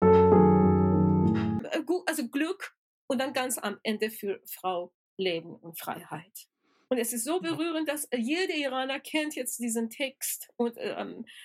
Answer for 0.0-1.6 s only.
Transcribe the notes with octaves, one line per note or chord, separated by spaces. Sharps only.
F#2 A4
D#3 F#3 G#4
F#2
D#3 F#3
A2